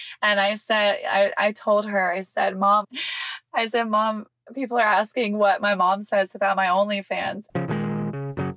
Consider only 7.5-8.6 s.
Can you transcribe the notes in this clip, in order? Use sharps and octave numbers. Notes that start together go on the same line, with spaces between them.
C#3 F3
A#2 D#3 E3 G#3
C#3
F#2 C#3 F#3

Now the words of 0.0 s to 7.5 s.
And I said, I, I told her, I said, Mom, I said, Mom, people are asking what my mom says about my OnlyFans.